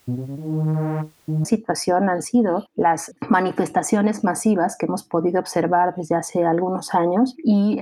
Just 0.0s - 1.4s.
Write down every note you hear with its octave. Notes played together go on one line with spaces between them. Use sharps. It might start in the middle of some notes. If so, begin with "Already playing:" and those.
B2
C3
C#3
D#3
D#3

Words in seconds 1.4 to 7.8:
situación han sido las manifestaciones masivas que hemos podido observar desde hace algunos años y